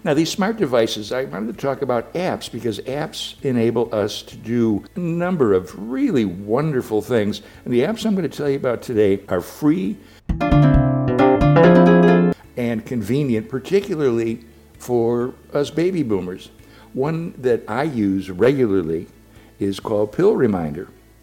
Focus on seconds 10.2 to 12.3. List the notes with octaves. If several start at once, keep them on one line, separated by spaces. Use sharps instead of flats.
E3
D4 F4
D3 D4 F4
C4 E4
C3
B2
C3 D4 F4
D3 D4 F4
E3
F3 E4 G#4
C4 E4
E4 G#4
G#4
F4 A4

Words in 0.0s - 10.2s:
Now, these smart devices, I wanted to talk about apps because apps enable us to do a number of really wonderful things. And the apps I'm going to tell you about today are free